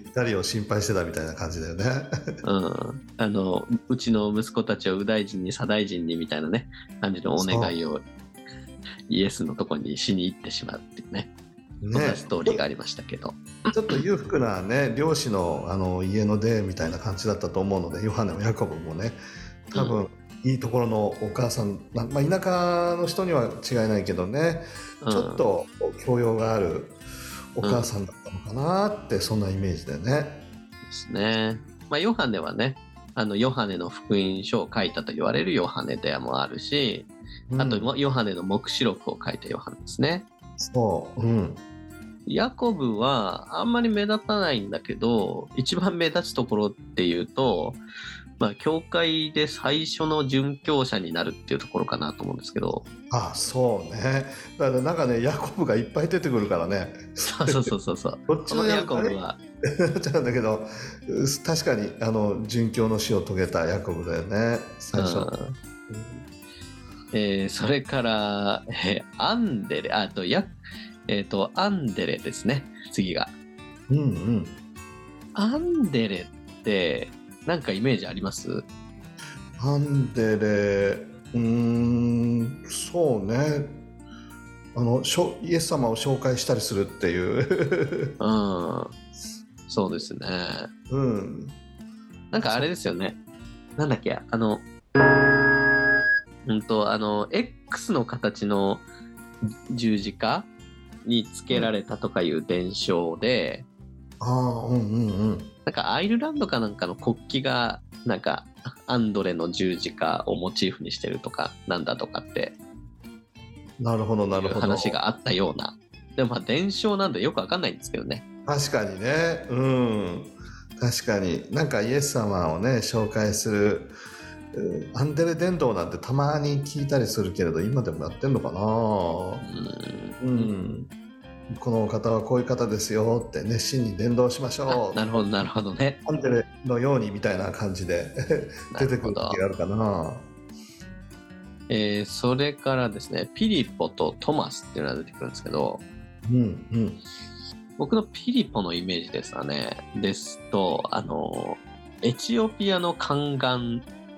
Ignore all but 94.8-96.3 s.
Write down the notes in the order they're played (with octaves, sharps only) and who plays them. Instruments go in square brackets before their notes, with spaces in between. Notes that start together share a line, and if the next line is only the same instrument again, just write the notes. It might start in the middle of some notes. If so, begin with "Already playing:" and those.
[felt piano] B1 C#3 [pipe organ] G#6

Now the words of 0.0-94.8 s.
二人を心配してたみたいな感じだよね。うん。あの、うちの息子たちを右大臣に左大臣にみたいなね、感じのお願いをイエスのとこにしに行ってしまうっていうね、そんねなストーリーがありましたけど。ちょっと裕福なね、漁師のあの家の出みたいな感じだったと思うので、ヨハネもヤコブもね、多分、いいところのお母さん、まあ、まあ田舎の人には違いないけどね、うんちょっと教養があるお母さんだったのかなって、そんなイメージでね。ですね。まあ、ヨハネはね、あの、ヨハネの福音書を書いたと言われるヨハネでもあるし、あと、うんヨハネの黙示録を書いたヨハネですね。そう、うん。ヤコブはあんまり目立たないんだけど、一番目立つところっていうと、まあ、教会で最初の殉教者になるっていうところかなと思うんですけど、あ、そうね。だからなんかね、ヤコブがいっぱい出てくるからね、そうそうそうそうそう。どっちこのヤコブコブは、ちゃうんだけど、確かに、あの、殉教の死を遂げたヤコブだよね、最初。うんえーそれから、えーアンデレ、ああと、や、えっ、と、アンデレですね、次が。うんうん。アンデレって、なんかイメージあります？アンデレ、うーん、そうね。あの、しょイエス様を紹介したりするっていう。うん。そうですね。うん。なんかあれですよね。なんだっけ、あの、